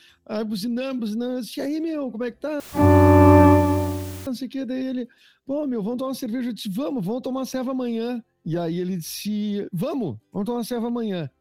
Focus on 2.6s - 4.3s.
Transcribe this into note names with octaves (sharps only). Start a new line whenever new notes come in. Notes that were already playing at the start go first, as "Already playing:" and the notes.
F#2 D4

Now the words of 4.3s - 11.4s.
Não sei o que, daí ele, pô, meu, vamos tomar uma cerveja. Eu disse, vamos, vamos tomar uma serva amanhã. E aí ele disse, vamos, vamos tomar uma serva amanhã.